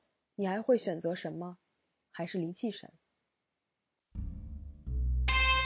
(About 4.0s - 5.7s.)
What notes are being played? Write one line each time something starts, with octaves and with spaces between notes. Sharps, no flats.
D2 D3
B1
C5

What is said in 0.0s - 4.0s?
你还会选择什么？还是离弃神？